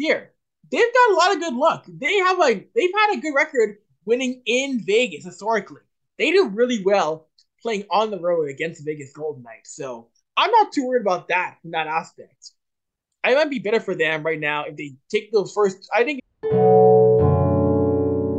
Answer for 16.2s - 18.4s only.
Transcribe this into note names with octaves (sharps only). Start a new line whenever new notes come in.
A4
B2 F#3 B3 B4
F#2 D3 A3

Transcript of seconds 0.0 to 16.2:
year, they've got a lot of good luck. They have a they've had a good record winning in Vegas historically. They do really well playing on the road against Vegas Golden Knights. So I'm not too worried about that from that aspect. I might be better for them right now if they take those first. I think